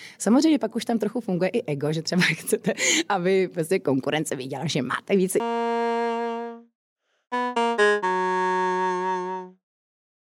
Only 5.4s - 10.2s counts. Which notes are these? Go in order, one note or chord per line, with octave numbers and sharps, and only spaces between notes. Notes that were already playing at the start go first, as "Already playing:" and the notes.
Already playing: A#3
B3
A#3
G#3
F#3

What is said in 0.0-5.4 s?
Samozřejmě pak už tam trochu funguje i ego, že třeba chcete, aby prostě konkurence viděla, že máte více.